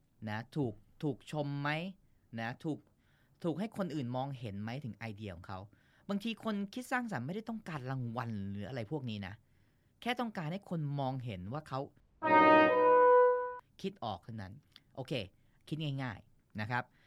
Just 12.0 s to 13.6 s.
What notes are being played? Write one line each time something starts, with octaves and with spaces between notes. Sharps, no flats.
G2 A#2 F#3 C#4 D#4
B4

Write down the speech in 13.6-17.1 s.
คิดออกเท่านั้นโอเคคิดง่ายๆนะครับ